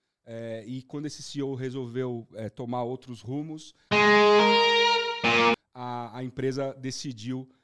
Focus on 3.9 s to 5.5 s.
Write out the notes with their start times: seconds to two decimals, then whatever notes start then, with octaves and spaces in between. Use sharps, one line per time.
3.93 G#3
4.39 A#4
5.24 A#2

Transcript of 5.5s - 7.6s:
a, a empresa decidiu